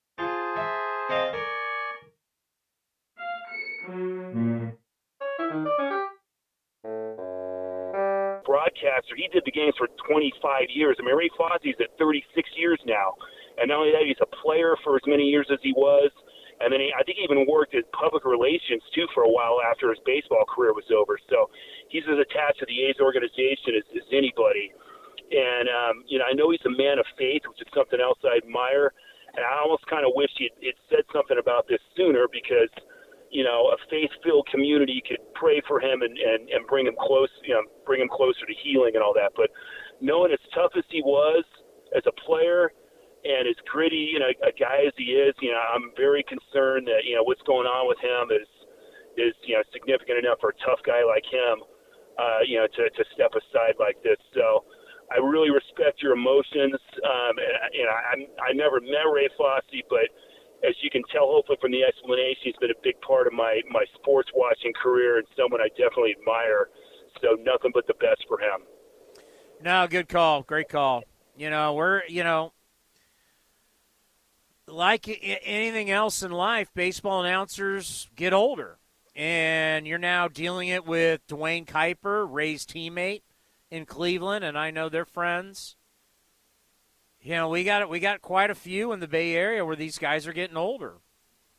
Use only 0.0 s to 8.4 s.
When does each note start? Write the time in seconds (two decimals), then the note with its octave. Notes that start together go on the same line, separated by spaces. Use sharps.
0.18 F4 G#4 C5 A5
0.56 E5
1.09 C4 D#5 F5
1.33 A#4 D5 G#5 C#6
3.18 F5
3.50 C#7
3.84 F#3
4.32 A#2
5.21 C#5
5.38 E4
5.50 D#3
5.65 D5
5.78 C#4
5.90 G4
6.84 A2
7.18 F#2
7.93 G3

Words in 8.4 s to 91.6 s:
broadcaster, he did the games for 25 years. I mean, Ray Fosse's at 36 years now. And not only that, he's a player for as many years as he was. And then he, I think he even worked in public relations too for a while after his baseball career was over. So he's as attached to the A's organization as, as anybody. And um, you know, I know he's a man of faith, which is something else I admire. And I almost kind of wish he'd, he'd said something about this sooner because, you know, a faith-filled community could pray for him and, and, and bring him close, you know, bring him closer to healing and all that. But knowing as tough as he was as a player and as gritty, you know, a guy as he is, you know, I'm very concerned that, you know, what's going on with him is, is, you know, significant enough for a tough guy like him, uh, you know, to, to step aside like this. So, I really respect your emotions. Um, and, you know, I, I never met Ray Fosse, but as you can tell, hopefully from the explanation, he's been a big part of my my sports watching career and someone I definitely admire. So nothing but the best for him. No, good call. Great call. You know, we're you know, like anything else in life, baseball announcers get older, and you're now dealing it with Duane Kuiper, Ray's teammate in Cleveland, and I know they're friends. You know, we got we got quite a few in the Bay Area where these guys are getting older,